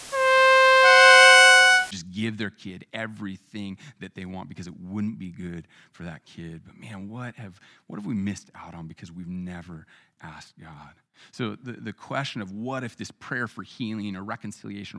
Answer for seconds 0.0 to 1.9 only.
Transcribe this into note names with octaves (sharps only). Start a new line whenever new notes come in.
C5
F#5